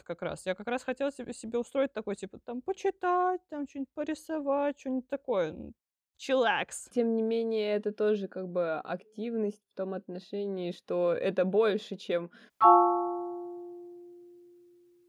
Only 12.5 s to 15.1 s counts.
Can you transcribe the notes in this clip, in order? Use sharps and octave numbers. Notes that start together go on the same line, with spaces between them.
F4 F5 G#5 A5 C#6 E6